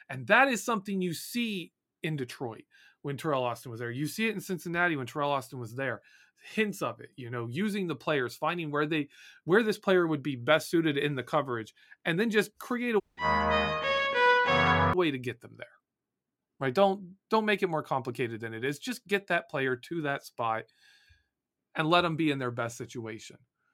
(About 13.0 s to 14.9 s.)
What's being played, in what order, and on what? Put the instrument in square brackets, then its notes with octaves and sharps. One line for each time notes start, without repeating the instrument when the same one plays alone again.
[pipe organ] D#2 D#3 G#3 [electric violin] B5
[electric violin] D#5
C#5
B4
[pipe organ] F#2 C#3 E3 B3 [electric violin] C#5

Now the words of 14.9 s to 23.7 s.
way to get them there. Right? Don't don't make it more complicated than it is. Just get that player to that spot and let them be in their best situation.